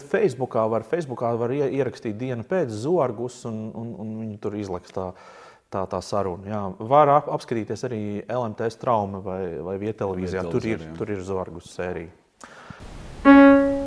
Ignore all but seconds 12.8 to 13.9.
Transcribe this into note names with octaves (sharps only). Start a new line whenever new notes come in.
C#4